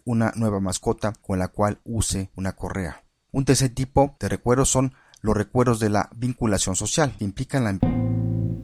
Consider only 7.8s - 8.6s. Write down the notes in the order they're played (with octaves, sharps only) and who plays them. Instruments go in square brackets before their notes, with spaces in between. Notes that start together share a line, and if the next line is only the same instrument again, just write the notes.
[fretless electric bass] A1 B3 C4 [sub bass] A2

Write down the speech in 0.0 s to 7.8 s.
una nueva mascota con la cual use una correa. Un tercer tipo de recuerdos son los recuerdos de la vinculación social, que implican las